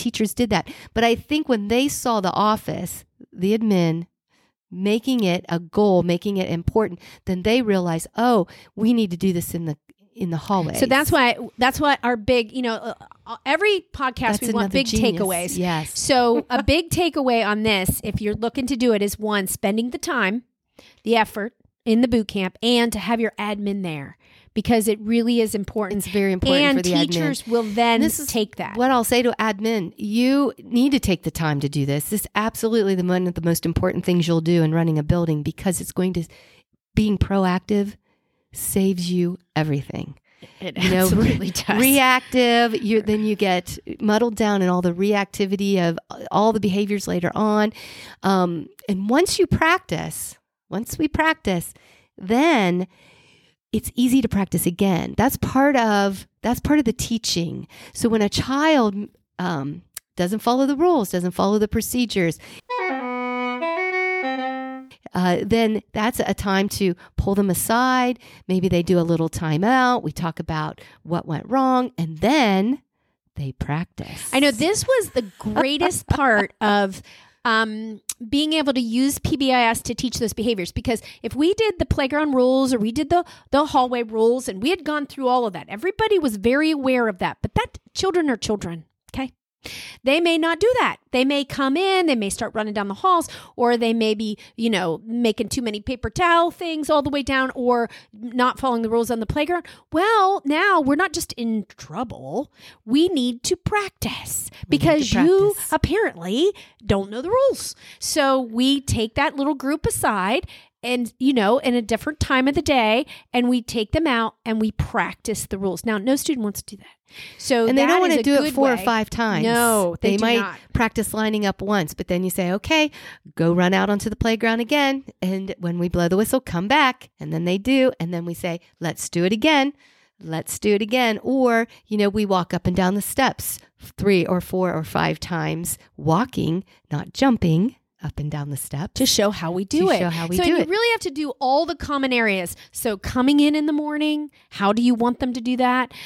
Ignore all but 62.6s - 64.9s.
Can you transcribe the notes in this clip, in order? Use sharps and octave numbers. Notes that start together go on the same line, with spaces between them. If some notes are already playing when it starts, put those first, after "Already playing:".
B4
F#4
C4
B3
E4
F#4
F#4
C4
C4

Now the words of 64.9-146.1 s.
uh, then that's a time to pull them aside. Maybe they do a little timeout. We talk about what went wrong, and then they practice. I know this was the greatest part of um, being able to use PBIS to teach those behaviors. Because if we did the playground rules or we did the the hallway rules and we had gone through all of that, everybody was very aware of that. But that children are children. They may not do that. They may come in, they may start running down the halls, or they may be, you know, making too many paper towel things all the way down, or not following the rules on the playground. Well, now we're not just in trouble. We need to practice because you practice. apparently don't know the rules. So we take that little group aside and you know in a different time of the day and we take them out and we practice the rules now no student wants to do that so and they don't want to do it four or five times. No, they do might not. practice lining up once, but then you say, okay, go run out onto the playground again. And when we blow the whistle, come back. And then they do. And then we say, let's do it again. Let's do it again. Or, you know, we walk up and down the steps three or four or five times, walking, not jumping up and down the steps. to show how we do To it. show how we so do you it. really have to do all the common areas. So coming in in the morning, how do you want them to do that?